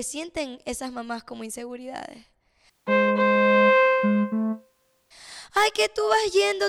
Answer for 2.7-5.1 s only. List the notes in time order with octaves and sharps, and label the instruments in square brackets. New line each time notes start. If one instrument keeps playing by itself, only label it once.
[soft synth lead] G#3 [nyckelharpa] C5
[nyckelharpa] C5
[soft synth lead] G#3
A3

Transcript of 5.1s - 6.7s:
Ay, que tú vas yendo